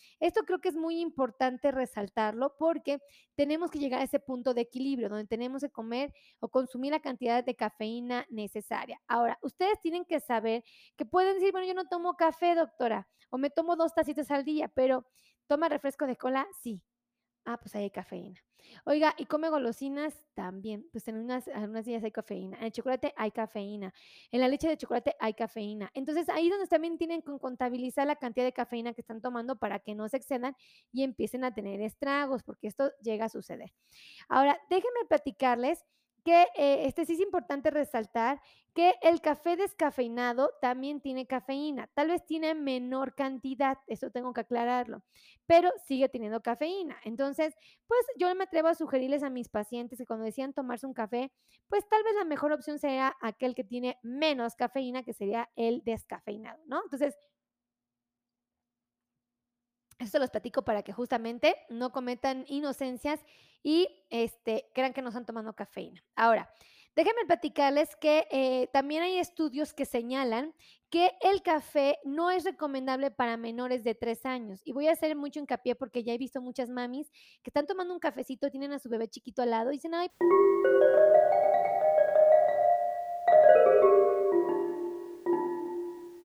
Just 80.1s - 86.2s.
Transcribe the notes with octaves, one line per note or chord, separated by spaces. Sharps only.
F4
G4
C5
D5
D5
D#5
F5
G5
G5
F5
G5
D#5
D5
D5
D#5
F5
F5
F5
D#5
D5
C5
A#4
G#4
G4
F4
D#4
F4
D#4